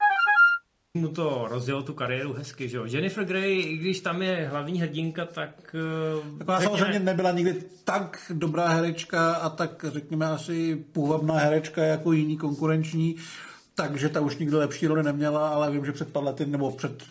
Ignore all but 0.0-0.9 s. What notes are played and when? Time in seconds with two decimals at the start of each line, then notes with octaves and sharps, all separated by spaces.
0.01 G#5
0.10 G5
0.19 F6
0.27 G#5
0.36 F6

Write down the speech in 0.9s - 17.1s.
mu to rozjelo tu kariéru hezky, že jo. Jennifer Grey, i když tam je hlavní hrdinka, tak... Tak ona řekněme... samozřejmě nebyla nikdy tak dobrá herečka a tak, řekněme, asi půvabná herečka jako jiní konkurenční, takže ta už nikdo lepší roli neměla, ale vím, že před pár lety nebo před